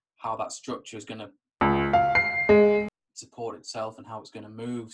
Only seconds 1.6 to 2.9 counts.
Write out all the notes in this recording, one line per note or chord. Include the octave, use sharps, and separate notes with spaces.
C#2
F5
C7
G#3